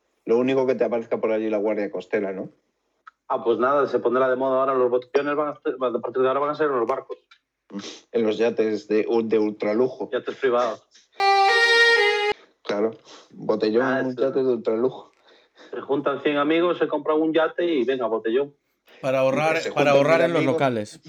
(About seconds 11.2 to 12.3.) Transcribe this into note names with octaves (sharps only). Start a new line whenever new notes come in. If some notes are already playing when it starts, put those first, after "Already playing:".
Already playing: G4
A#4
G#4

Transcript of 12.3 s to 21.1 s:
Claro, botellón, Ah, un yate de ultralujo. Se juntan 100 amigos, se compran un yate y venga, botellón. Para ahorrar, para ahorrar en los amigos. locales.